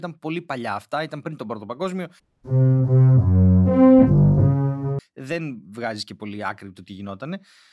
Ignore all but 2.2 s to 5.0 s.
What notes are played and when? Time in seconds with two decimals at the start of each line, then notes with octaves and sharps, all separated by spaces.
2.47 C3
2.88 C3
3.22 F#2
3.70 C4
4.09 G1
4.43 C#3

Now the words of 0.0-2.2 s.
Ήταν πολύ παλιά αυτά, ήταν πριν τον Πρώτο Παγκόσμιο.